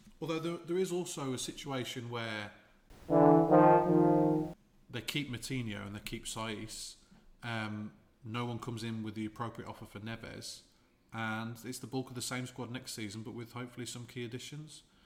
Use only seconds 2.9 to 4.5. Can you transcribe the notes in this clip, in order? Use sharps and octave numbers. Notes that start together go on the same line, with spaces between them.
D3 E3
D#3 F3
D#3 F3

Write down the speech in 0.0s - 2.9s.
Although there, there is also a situation where